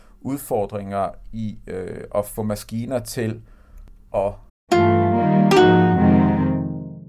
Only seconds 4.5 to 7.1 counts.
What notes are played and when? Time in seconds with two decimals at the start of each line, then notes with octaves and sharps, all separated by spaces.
4.72 G2 E3 A3 F4
5.14 D#3 G3 A#3
5.51 G4
5.56 G#2 F3 A#3 D#4 F#4
5.98 F2 C3 D#3 G#3 C4